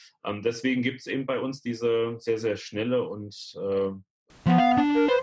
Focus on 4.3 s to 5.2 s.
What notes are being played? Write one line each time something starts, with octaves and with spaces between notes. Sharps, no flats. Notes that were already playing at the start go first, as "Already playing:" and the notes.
F3 B3
F5
D4
A#4
B4 C5